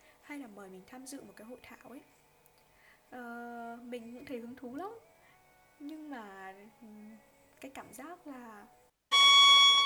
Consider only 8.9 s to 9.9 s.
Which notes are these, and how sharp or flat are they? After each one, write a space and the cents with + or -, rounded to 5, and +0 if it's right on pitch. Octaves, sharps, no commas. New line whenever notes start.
C#6 +15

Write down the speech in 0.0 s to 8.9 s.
hay là mời mình tham dự một cái hội thảo ấy uh, mình cũng thấy hứng thú lắm. Nhưng mà ừ, cái cảm giác là